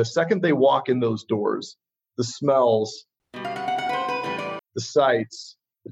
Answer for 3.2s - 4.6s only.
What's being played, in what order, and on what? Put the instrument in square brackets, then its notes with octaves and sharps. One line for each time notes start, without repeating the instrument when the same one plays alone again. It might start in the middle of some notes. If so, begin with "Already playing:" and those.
[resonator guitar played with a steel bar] B2 G3
F5
F#5
F#5
F#5
B4
C5
B4
A2 E3 G3 B4
D5